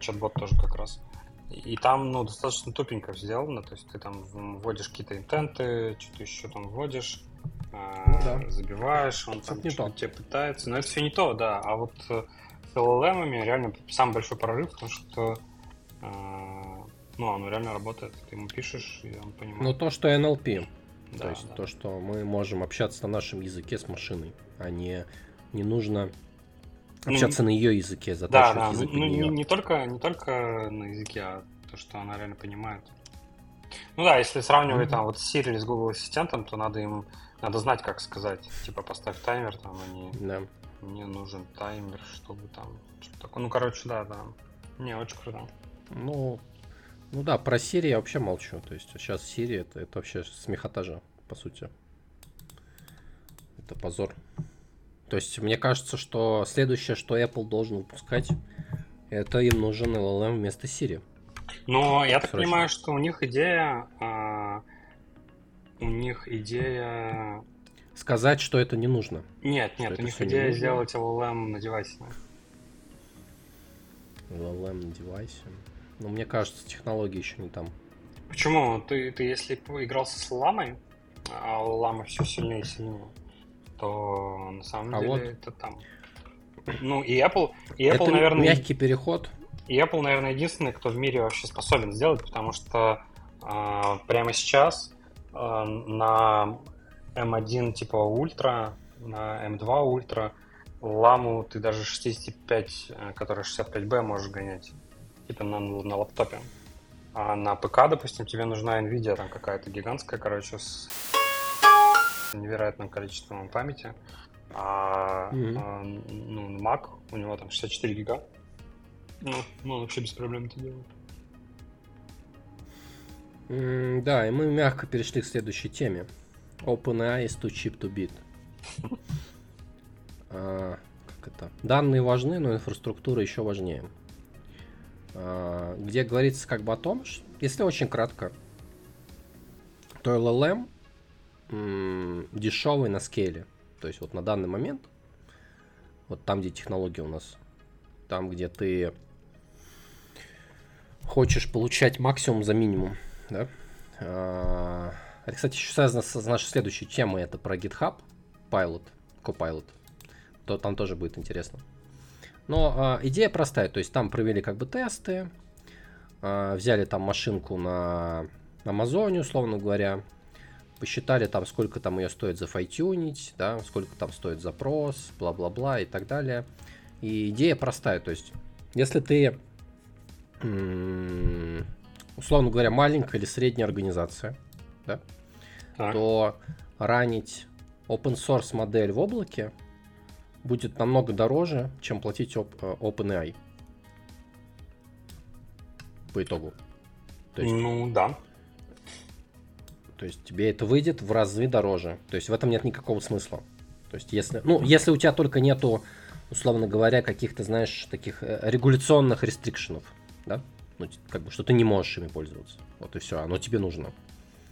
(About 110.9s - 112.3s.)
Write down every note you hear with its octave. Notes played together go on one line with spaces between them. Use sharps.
C#5
G#4 G#5 D6
F6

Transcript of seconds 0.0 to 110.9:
чат-бот тоже как раз. И там, ну, достаточно тупенько сделано, то есть ты там вводишь какие-то интенты, что-то еще там вводишь, ну, да. забиваешь, он там что-то тебе пытается, но это все не то, да, а вот э, с LLM реально самый большой прорыв, потому что а, ну, оно реально работает, ты ему пишешь, и он понимает. Ну, то, что NLP, да, то есть да. то, что мы можем общаться на нашем языке с машиной, а не, не нужно ну, общаться ну, на ее языке, затачивать да, да. язык ну, не, не, только, не только на языке, а то, что она реально понимает. Ну да, если сравнивать mm-hmm. там вот с Siri с Google Ассистентом, то надо им надо знать, как сказать. Типа поставь таймер, там, не да. мне нужен таймер, чтобы там что такое. Ну, короче, да, да. Не, очень круто. Ну, ну да, про Siri я вообще молчу. То есть сейчас Siri это, это вообще смехота же, по сути. Это позор. То есть мне кажется, что следующее, что Apple должен выпускать, это им нужен LLM вместо Siri. Но я так Срочно. понимаю, что у них идея, а, у них идея сказать, что это не нужно. Нет, нет, у них идея сделать LLM на девайсе. LLM на девайсе. Но мне кажется, технологии еще не там. Почему? Ты, ты если игрался с ламой, а лама все сильнее и сильнее, то на самом а деле вот... это там. Ну и Apple, и Apple, это наверное, мягкий переход. И Apple, наверное, единственный, кто в мире вообще способен сделать, потому что э, прямо сейчас э, на M1 типа Ultra, на M2 Ultra ламу ты даже 65, э, который 65B можешь гонять, типа на, на лаптопе. А на ПК, допустим, тебе нужна NVIDIA там какая-то гигантская, короче, с